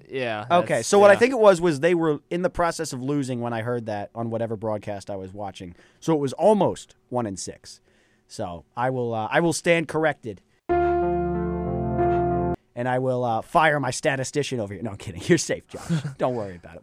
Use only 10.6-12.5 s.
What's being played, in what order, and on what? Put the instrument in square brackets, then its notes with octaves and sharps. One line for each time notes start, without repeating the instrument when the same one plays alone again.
[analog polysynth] D2 [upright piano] F4
[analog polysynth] F3
A3
C3
[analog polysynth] D2 [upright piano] F4
[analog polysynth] F3